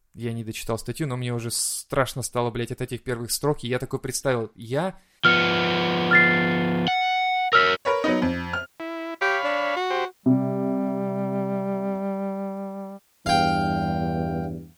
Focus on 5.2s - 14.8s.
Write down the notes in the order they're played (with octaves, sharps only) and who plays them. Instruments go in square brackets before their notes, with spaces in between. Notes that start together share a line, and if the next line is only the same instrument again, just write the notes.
[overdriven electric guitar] F3 B3 [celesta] F6 C#7
[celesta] F6 A6 C7
[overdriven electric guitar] F#5
[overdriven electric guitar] A#4 C#5 [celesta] E6 F6 B6
[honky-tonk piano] A#4 B4 C#5
F#3 B3 D#4
F2
F6
[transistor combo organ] E4
[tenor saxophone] G4 [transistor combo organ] C#5 F5 B5
[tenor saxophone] D4
F#4
[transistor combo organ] G4 C5
[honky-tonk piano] C3 [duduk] G3
[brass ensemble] E2 G2 [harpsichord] F5 G5